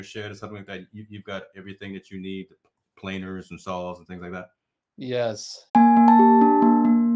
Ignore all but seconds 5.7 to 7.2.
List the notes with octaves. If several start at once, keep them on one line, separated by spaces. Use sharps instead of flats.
A#3 G#5
A#3
A5
G4
D4
A#3
A#3